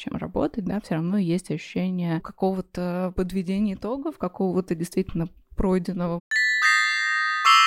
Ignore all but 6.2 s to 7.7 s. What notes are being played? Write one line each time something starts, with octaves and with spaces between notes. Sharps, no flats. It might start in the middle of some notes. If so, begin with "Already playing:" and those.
A6 B6
D#6 G6 A6 A#6 C7
C#6 D6 E6 C7 F7 G7